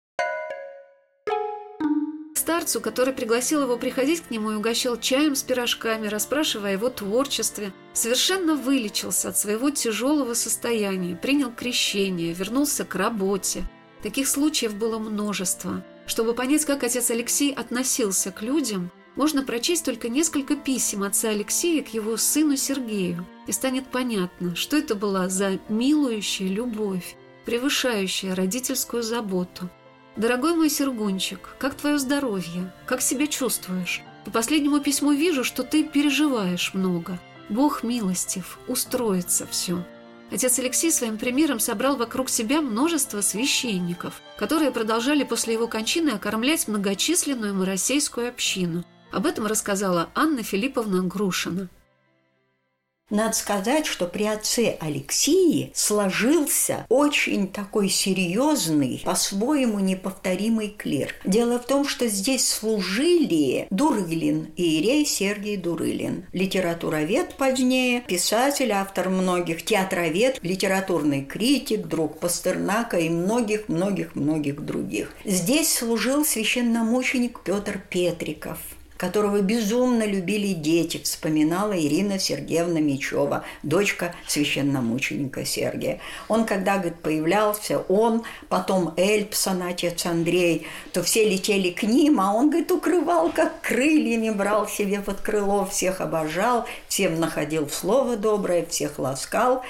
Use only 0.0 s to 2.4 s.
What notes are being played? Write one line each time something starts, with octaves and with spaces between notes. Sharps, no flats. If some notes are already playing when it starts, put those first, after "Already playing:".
C#5 D#5 F5 B5 F#6 C7
C#5
G#4 A4 F#5 G#5
D4 D#4